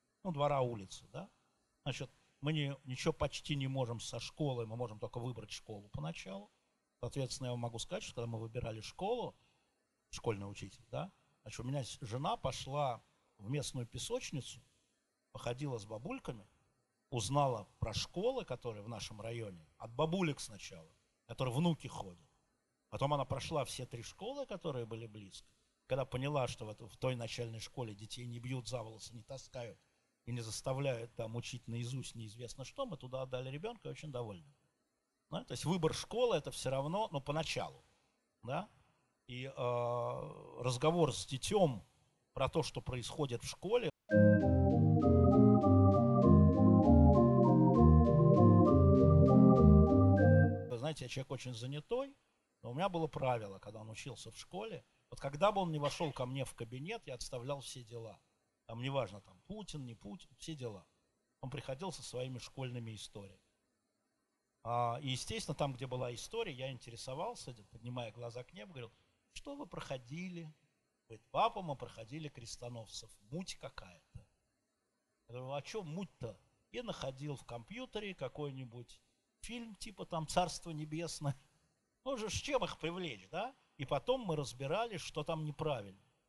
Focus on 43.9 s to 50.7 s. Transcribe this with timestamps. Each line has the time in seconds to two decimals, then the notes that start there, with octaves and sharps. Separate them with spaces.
44.11 G#2 F3 G#3 C5
44.42 F2 C3 G3 C4
44.72 G#2 D#3 A#3
45.02 F2 C3 G3 A#3 G#4
45.32 A#2 G#3 C4 G#4
45.63 G2 G3 C4 G4
45.93 C3 G3 A#3 G4
46.23 F2 D#3 G#3 F4
46.55 G#2 F3 G#3 C4
46.84 D#2 C#3 G3 A#3 C#4
47.15 C3 G3 A#3 F4
47.44 C3 F3 A#3 D#4
47.76 D#2 D#3 A#3 F4
48.06 C3 D#3 G3
48.36 G#2 F3 A#3 F4
48.66 F2 C#3 G3 G4
48.97 F2 C3 D#3 G3
49.27 C3 F3 G#3 C4 G4
49.57 D#2 D#3 G#3 G4
49.88 G2 G3 C4
50.18 G2 D#3 A#3 C5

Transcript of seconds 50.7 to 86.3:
Вы знаете, я человек очень занятой, но у меня было правило, когда он учился в школе. Вот когда бы он не вошел ко мне в кабинет, я отставлял все дела. Там неважно, там Путин, не Путин, все дела. Он приходил со своими школьными историями. А, и, естественно, там, где была история, я интересовался, поднимая глаза к небу, говорил, что вы проходили? Говорит, папа, мы проходили крестоносцев. Муть какая-то. Я говорю, а что муть-то? И находил в компьютере какой-нибудь фильм типа там «Царство небесное». Ну же, с чем их привлечь, да? И потом мы разбирали, что там неправильно.